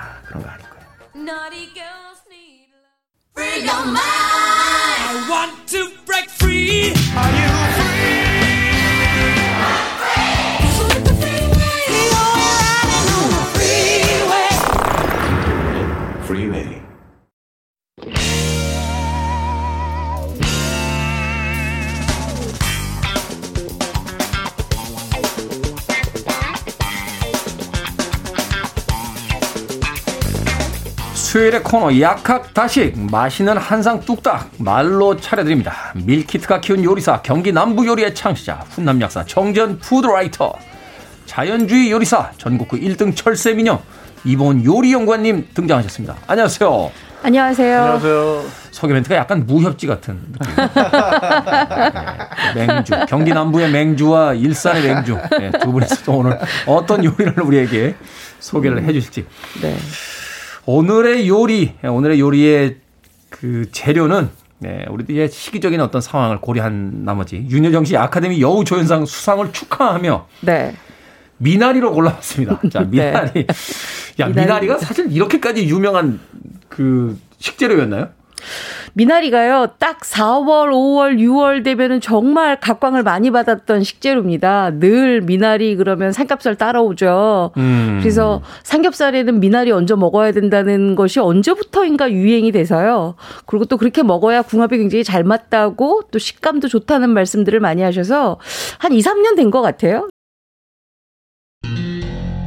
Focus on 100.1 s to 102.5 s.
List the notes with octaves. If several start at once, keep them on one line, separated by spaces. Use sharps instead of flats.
A#2
F3
F1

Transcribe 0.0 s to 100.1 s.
그런 거 아닐 거야. Free your mind. I want to break free. Are you 수요일의 코너 약학다식 맛있는 한상 뚝딱 말로 차려드립니다. 밀키트가 키운 요리사 경기 남부 요리의 창시자 훈남 약사 정재훈 food writer 자연주의 요리사 전국구 1등 절세미녀 이보은 요리연구원님 등장하셨습니다. 안녕하세요. 안녕하세요. 안녕하세요. 소개 멘트가 약간 무협지 같은 느낌. 네, 맹주. 경기 남부의 맹주와 일산의 맹주. 네, 두 분이서 또 오늘 어떤 요리를 우리에게 소개를 해 주실지. 네. 오늘의 요리, 오늘의 요리의 그 재료는 네, 이제 시기적인 어떤 상황을 고려한 나머지 윤여정 씨 아카데미 여우 조연상 수상을 축하하며 네. 미나리로 골라봤습니다. 자, 미나리. 네. 야, 미나리. 미나리가 사실 이렇게까지 유명한 그 식재료였나요? 미나리가요, 딱 4월, 5월, 6월 되면은 정말 각광을 많이 받았던 식재료입니다. 늘 미나리 그러면 삼겹살 따라오죠. 음. 그래서 삼겹살에는 미나리 얹어 먹어야 된다는 것이 언제부터인가 유행이 돼서요. 그리고 또 그렇게 먹어야 궁합이 굉장히 잘 맞다고 또 식감도 좋다는 말씀들을 많이 하셔서 한 2, 3년 된 것 같아요.